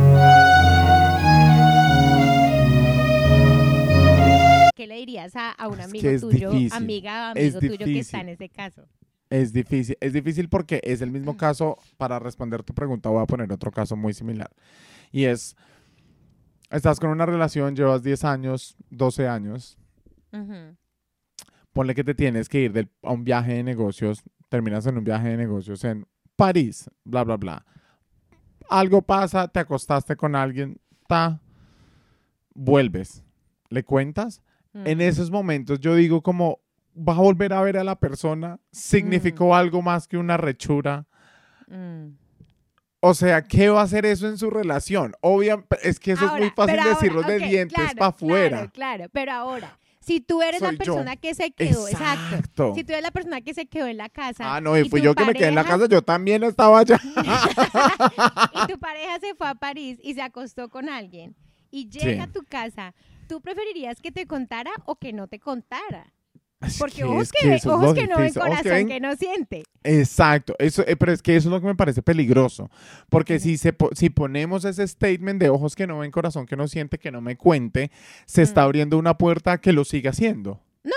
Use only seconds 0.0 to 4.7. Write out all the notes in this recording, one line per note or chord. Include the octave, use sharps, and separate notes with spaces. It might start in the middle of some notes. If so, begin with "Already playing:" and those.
Already playing: F#2 C#3
F#5
F2 D#3
F#5
D#2 D#3 G#5
F#5
D#2 C#3
F5
C#2 B2 D#5
D#2 C#3
F2 C#3 D#5
F5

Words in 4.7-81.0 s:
¿Qué le dirías a, a un amigo es tuyo, difícil, amiga es amigo tuyo que está en ese caso? Es difícil, es difícil porque es el mismo caso, para responder tu pregunta voy a poner otro caso muy similar. Y es, estás con una relación, llevas 10 años, 12 años, Ujú. ponle que te tienes que ir del- a un viaje de negocios, terminas en un viaje de negocios en París, bla, bla, bla. Algo pasa, te acostaste con alguien, ta, vuelves, le cuentas. En Mm. esos momentos yo digo como, va a volver a ver a la persona, significó algo más que una rechura. O sea, ¿qué va a hacer eso en su relación? Obviamente, es que eso es muy fácil decirlo de dientes claro, para afuera. Claro, claro, pero ahora, si tú eres Soy la yo. persona que se quedó, exacto. Exacto. Si tú eres la persona que se quedó en la casa. Ah, no, y fui yo que me quedé en la casa, yo también estaba allá. y tu pareja se fue a París y se acostó con alguien y llega Sí. a tu casa, ¿tú preferirías que te contara o que no te contara? Porque que ojos que, ojos que no ven, corazón que ven- que no siente. Exacto, eso, eh, pero es que eso es lo que me parece peligroso, porque si, se, si ponemos ese statement de ojos que no ven, corazón que no siente, que no me cuente, se está Mm. abriendo una puerta que lo siga haciendo.